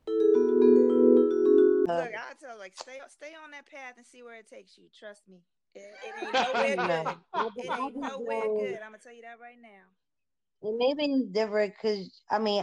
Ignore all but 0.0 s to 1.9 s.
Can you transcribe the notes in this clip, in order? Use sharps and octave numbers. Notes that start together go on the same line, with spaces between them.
E4 A4
G#4
B3 F#4
F#4
B3 G#4
B4
E4
E4 G#4
F#4
C#4 G#4
F#4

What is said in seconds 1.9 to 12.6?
Look, I tell like stay stay on that path and see where it takes you. Trust me, it, it ain't nowhere you good. It ain't nowhere good. I'm gonna tell you that right now. It may be different because I mean,